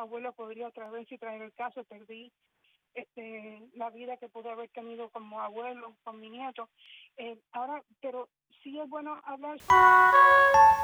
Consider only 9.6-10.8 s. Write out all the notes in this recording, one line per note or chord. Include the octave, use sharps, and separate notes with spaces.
F#4 B5
C#5
A5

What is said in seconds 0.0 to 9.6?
abuelo podría otra vez y traer el caso, perdí este, la vida que pudo haber tenido como abuelo, con mi nieto. Eh, ahora, pero sí es bueno hablar